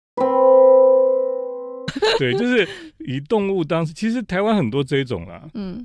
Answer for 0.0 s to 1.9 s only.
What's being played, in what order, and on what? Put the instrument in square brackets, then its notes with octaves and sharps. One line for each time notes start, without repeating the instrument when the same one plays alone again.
[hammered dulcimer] C4 B4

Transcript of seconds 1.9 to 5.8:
对，就是以动物当时，其实台湾很多这种啦。嗯。